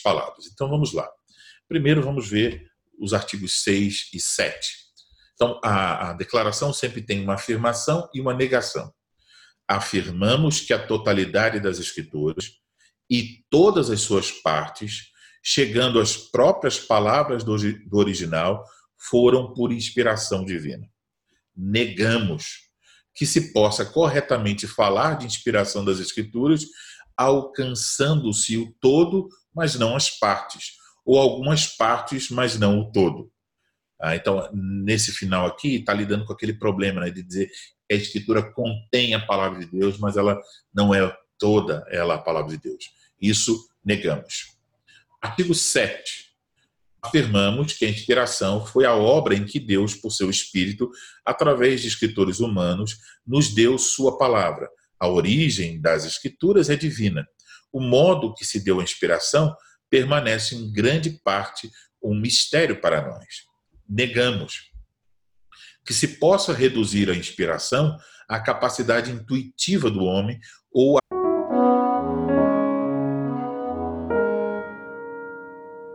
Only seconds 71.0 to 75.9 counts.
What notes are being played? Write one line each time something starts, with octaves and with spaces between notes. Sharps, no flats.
F#4
E4
D#4
B3 C#4
E2
C#4
G#3 D#4
C#3
B3
E2
G#3 A#4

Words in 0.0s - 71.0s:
palavras. Então vamos lá. Primeiro vamos ver os artigos 6 e 7. Então, a, a declaração sempre tem uma afirmação e uma negação. Afirmamos que a totalidade das Escrituras e todas as suas partes, chegando às próprias palavras do, do original, foram por inspiração divina. Negamos que se possa corretamente falar de inspiração das Escrituras alcançando-se o todo, mas não as partes, ou algumas partes, mas não o todo. Ah, então, nesse final aqui, está lidando com aquele problema né, de dizer que a Escritura contém a palavra de Deus, mas ela não é toda ela a palavra de Deus. Isso negamos. Artigo 7. Afirmamos que a inspiração foi a obra em que Deus, por seu Espírito, através de escritores humanos, nos deu sua palavra. A origem das Escrituras é divina. O modo que se deu a inspiração permanece em grande parte um mistério para nós. Negamos que se possa reduzir a inspiração à capacidade intuitiva do homem ou